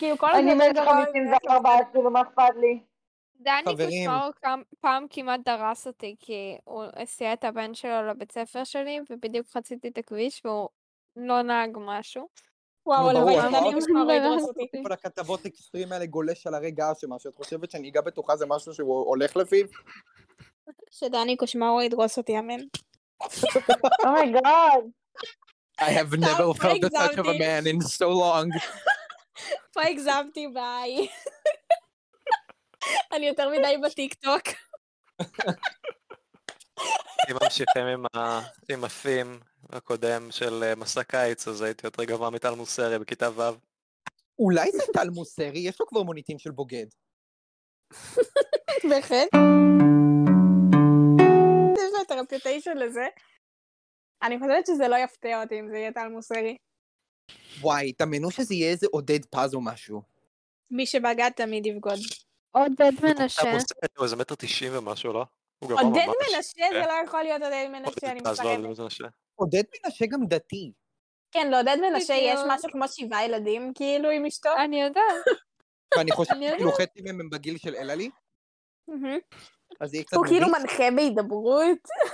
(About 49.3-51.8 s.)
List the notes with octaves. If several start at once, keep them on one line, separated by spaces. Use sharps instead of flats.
F#2 D4
D3
F#2
D3
E2 F#4